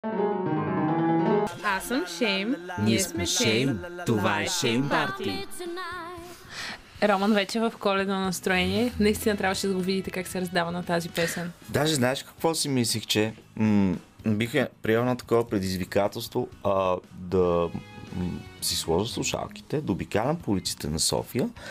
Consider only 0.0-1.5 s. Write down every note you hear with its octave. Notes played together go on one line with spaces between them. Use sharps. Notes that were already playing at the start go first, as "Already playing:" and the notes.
A3
F#3
G#3
F#3
D#3
G#2
F#2
D#3
E3
E3
E3
F#3
A3
G#3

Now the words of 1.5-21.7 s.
Аз съм Шейм. Ние сме Шейм. Това е Шейм Парти. Роман вече е в коледно настроение. Наистина трябваше да го видите как се раздава на тази песен. Даже знаеш какво си мислих, че м- бих е приел на такова предизвикателство а, да м- си сложа слушалките, да обикалям по улиците на София,